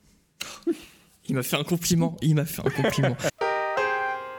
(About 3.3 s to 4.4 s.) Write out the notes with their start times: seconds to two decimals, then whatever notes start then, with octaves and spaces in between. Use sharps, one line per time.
3.41 G4 A#4 D#5
3.77 G#4 C5 G5